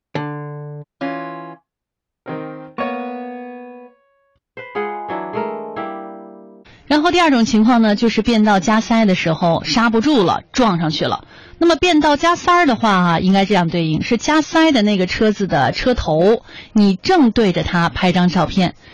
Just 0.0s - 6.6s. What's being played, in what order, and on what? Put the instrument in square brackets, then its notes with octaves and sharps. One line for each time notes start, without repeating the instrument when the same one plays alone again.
[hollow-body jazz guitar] D3
[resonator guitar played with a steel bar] E3 C#4 F4
[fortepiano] D#3 C4 A#4
[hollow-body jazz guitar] A#3 B3 [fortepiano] C#5 C#6
[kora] B4 C5
G#3 F4 G#4 F#5
E3 F#3 D4 E4
G#3 A3 A#4
G3 A#3 E4 G4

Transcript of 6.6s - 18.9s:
然后第二种情况呢，就是变道加塞的时候刹不住了，撞上去了。那么变道加塞儿的话啊，应该这样对应：是加塞的那个车子的车头，你正对着它拍张照片，